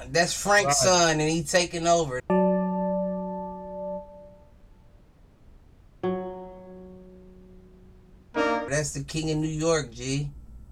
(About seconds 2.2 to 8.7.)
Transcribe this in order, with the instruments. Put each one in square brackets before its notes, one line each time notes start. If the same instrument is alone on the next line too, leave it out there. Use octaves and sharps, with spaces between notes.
[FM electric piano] F#3 D5 A5
[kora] F#3
[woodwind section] A#3 [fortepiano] D4 D#4 [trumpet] A#4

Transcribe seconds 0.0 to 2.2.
That's Frank's Right. son, and he taking over.